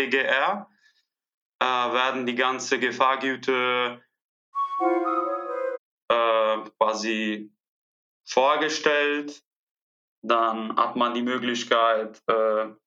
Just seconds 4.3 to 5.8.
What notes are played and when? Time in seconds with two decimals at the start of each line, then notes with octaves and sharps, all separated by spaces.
4.55 C#6
4.79 E4 F4 C5 F#5
5.05 D#6 E6
5.24 C#5
5.45 B4 C5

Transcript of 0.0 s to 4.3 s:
DGR. Äh, werden die ganze Gefahrgüter